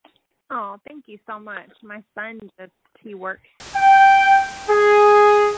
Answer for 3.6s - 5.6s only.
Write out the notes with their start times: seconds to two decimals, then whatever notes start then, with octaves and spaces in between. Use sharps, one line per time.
3.74 G5
4.69 G#4